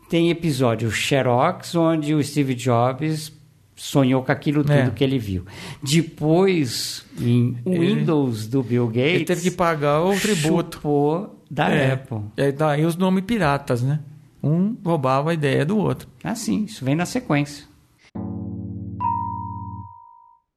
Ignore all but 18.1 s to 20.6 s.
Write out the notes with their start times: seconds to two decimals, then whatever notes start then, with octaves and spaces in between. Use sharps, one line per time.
18.15 F#2 A2
19.00 A#5 B5